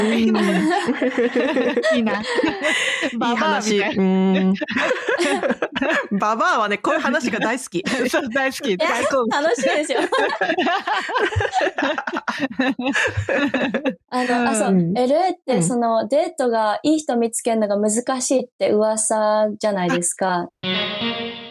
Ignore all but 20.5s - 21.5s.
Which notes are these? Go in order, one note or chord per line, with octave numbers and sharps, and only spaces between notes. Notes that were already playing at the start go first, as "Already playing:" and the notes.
F#3
G#3
A#3